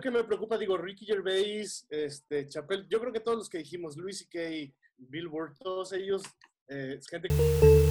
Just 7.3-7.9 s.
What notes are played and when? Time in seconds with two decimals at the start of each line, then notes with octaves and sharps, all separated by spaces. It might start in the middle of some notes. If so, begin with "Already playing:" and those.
Already playing: D#2 D3 A4
7.39 A#4
7.62 D#2 D3 A4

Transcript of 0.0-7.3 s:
que me preocupa, digo, Ricky Gervais, este, Chapel, yo creo que todos los que dijimos, Luis y Kay, Billboard, todos ellos, eh, gente